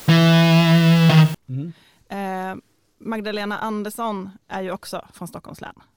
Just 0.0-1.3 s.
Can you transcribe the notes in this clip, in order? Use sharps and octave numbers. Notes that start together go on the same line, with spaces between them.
E3
D#3